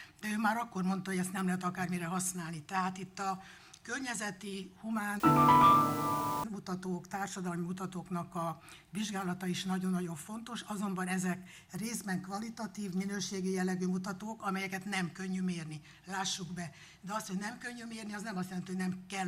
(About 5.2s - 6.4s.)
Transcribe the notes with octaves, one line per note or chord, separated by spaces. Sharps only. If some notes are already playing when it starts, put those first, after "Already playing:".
D3 B3 E4 E6
D6
B5
D6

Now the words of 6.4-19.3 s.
mutatók, társadalmi mutatóknak a vizsgálata is nagyon-nagyon fontos, azonban ezek részben kvalitatív, minőségi jellegű mutatók, amelyeket nem könnyű mérni. Lássuk be. De azt, hogy nem könnyű mérni, az nem azt jelenti, hogy nem kell